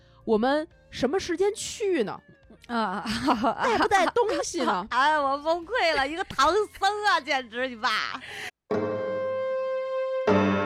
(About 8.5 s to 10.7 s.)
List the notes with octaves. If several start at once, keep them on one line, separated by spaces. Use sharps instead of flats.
G#2 G#3 C5
G2 G#3 G#4 D5